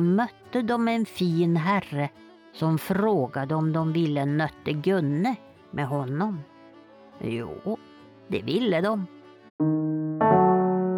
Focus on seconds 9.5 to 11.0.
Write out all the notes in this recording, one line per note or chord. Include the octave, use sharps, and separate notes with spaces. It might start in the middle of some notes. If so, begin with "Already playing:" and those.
D#3
A3
F#3